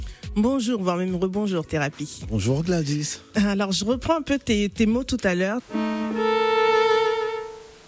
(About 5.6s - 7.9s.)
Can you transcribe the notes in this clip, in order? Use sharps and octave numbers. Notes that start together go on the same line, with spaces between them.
A3 D#4
A4 A#4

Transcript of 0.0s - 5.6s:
Bonjour, voire même rebonjour thérapie. Bonjour Gladys. Alors je reprends un peu tes, tes mots tout à l'heure.